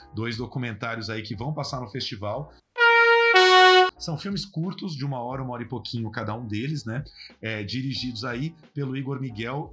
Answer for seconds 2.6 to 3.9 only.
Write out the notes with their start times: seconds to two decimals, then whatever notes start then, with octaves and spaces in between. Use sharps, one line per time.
2.78 A#4
3.33 F#4